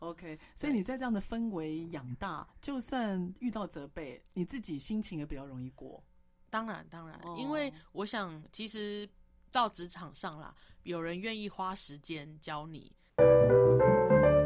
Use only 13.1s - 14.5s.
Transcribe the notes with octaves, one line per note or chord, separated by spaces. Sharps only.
C2 B4 D5
B2
G4 B4
C2
A4 C5
F#3
D2 C5
D5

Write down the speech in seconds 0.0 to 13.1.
OK，所以你在这样的氛围养大，就算遇到责备，你自己心情也比较容易过。当然，当然，因为我想，其实到职场上啦，有人愿意花时间教你，